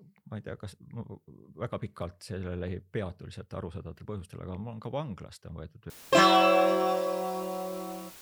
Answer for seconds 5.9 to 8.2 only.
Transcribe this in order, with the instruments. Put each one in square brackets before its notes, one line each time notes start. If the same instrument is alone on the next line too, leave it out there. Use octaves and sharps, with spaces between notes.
[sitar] F#3 E4 C5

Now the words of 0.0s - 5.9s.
ma ei tea, kas väga pikalt sellele ei peatu lihtsalt arusaadavatel põhjustel, aga mul on ka vanglast on võetud